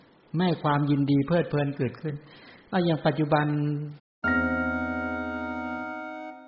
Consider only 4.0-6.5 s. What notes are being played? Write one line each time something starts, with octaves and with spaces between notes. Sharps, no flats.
E2 C4 D#4 E5 F#5 F6 A#6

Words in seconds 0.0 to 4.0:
ไม่ให้ความยินดีเพลิดเพลินเกิดขึ้นเอาอย่างปัจจุบัน